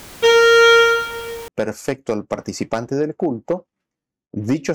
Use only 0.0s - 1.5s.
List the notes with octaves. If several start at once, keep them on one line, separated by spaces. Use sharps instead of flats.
A#4